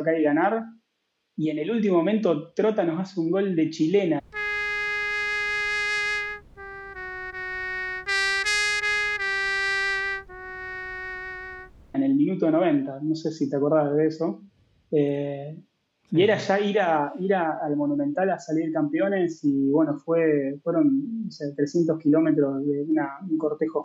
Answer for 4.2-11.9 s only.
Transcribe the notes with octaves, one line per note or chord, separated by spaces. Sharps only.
G#4
G4
F#4
F#4
G4
G#4
G#4
G4
F#4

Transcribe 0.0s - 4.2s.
acá y ganar. Y en el último momento Trota nos hace un gol de chilena